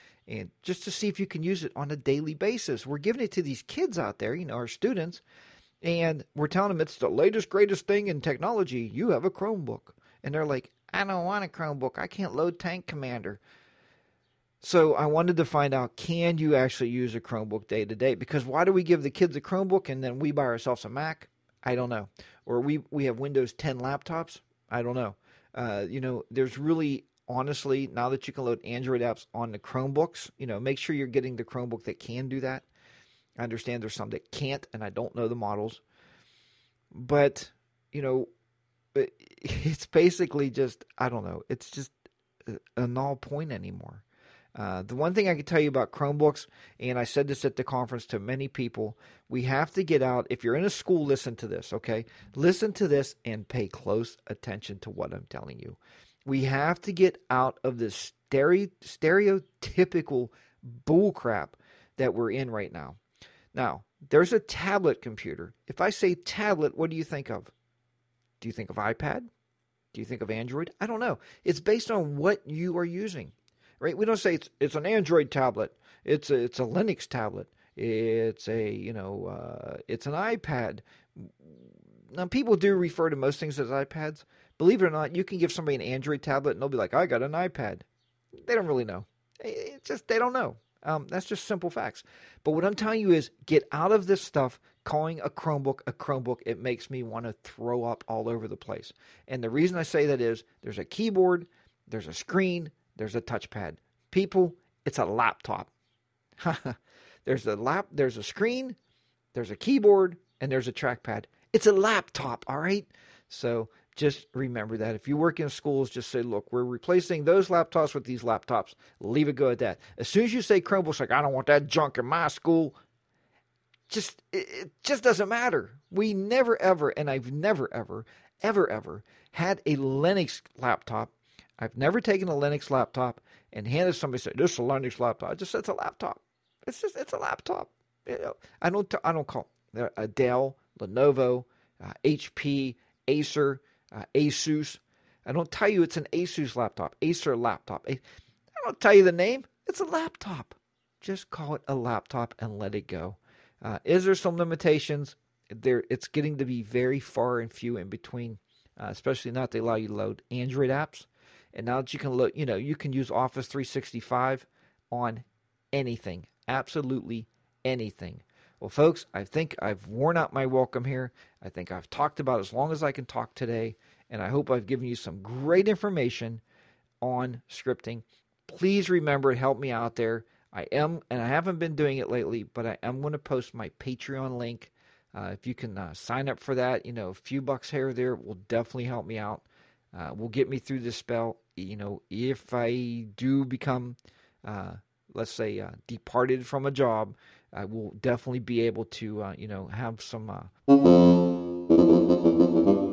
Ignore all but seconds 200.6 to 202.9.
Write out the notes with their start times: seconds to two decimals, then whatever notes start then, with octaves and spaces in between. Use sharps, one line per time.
200.69 C#3
200.84 F2
201.70 E2
201.77 F2
201.87 E2
201.92 F2
202.08 F2
202.24 E2
202.39 F2
202.55 E2
202.66 G2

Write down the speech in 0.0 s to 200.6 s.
and just to see if you can use it on a daily basis. We're giving it to these kids out there, you know, our students, and we're telling them it's the latest, greatest thing in technology. You have a Chromebook. And they're like, I don't want a Chromebook. I can't load Tank Commander. So I wanted to find out can you actually use a Chromebook day to day? Because why do we give the kids a Chromebook and then we buy ourselves a Mac? I don't know. Or we we have Windows 10 laptops? I don't know. Uh, you know, there's really honestly now that you can load Android apps on the Chromebooks, you know, make sure you're getting the Chromebook that can do that. I understand there's some that can't, and I don't know the models, but you know, it's basically just I don't know. It's just a null point anymore. Uh, the one thing I can tell you about Chromebooks, and I said this at the conference to many people, we have to get out. If you're in a school, listen to this, okay? Listen to this and pay close attention to what I'm telling you. We have to get out of this stere- stereotypical bullcrap that we're in right now. Now, there's a tablet computer. If I say tablet, what do you think of? Do you think of iPad? Do you think of Android? I don't know. It's based on what you are using right? We don't say it's it's an Android tablet. It's a, it's a Linux tablet. It's a you know uh, it's an iPad. Now people do refer to most things as iPads. Believe it or not, you can give somebody an Android tablet and they'll be like, "I got an iPad." They don't really know. It's just they don't know. Um, that's just simple facts. But what I'm telling you is get out of this stuff calling a Chromebook a Chromebook. It makes me want to throw up all over the place. And the reason I say that is there's a keyboard, there's a screen, there's a touchpad. People, it's a laptop. there's a lap, there's a screen, there's a keyboard, and there's a trackpad. It's a laptop, all right? So just remember that. If you work in schools, just say, look, we're replacing those laptops with these laptops. Leave it go at that. As soon as you say Chromebooks, like, I don't want that junk in my school, just it just doesn't matter. We never ever, and I've never ever, ever ever had a Linux laptop. I've never taken a Linux laptop and handed somebody say, "This is a Linux laptop." I just said it's a laptop. It's just it's a laptop. You know, I don't I don't call a Dell, Lenovo, uh, HP, Acer, uh, Asus. I don't tell you it's an Asus laptop, Acer laptop. I don't tell you the name. It's a laptop. Just call it a laptop and let it go. Uh, is there some limitations? There, it's getting to be very far and few in between, uh, especially now that they allow you to load Android apps. And now that you can load, you know, you can use Office 365 on anything, absolutely anything. Well, folks, I think I've worn out my welcome here. I think I've talked about as long as I can talk today, and I hope I've given you some great information on scripting. Please remember to help me out there. I am, and I haven't been doing it lately, but I am going to post my Patreon link. Uh, if you can uh, sign up for that, you know, a few bucks here or there will definitely help me out. Uh, will get me through this spell. You know, if I do become, uh, let's say, uh, departed from a job, I will definitely be able to, uh, you know, have some uh,